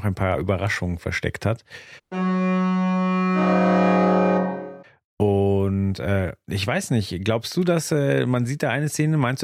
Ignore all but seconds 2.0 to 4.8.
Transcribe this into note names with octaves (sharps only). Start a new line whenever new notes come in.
F#3
G#2 C#3 D#4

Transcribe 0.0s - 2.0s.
ein paar Überraschungen versteckt hat.